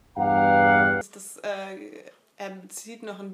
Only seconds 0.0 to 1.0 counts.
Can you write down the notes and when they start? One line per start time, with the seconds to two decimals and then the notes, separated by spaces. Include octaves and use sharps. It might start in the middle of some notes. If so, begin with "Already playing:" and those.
0.17 E2 G2 G4 F5 F#5 A#5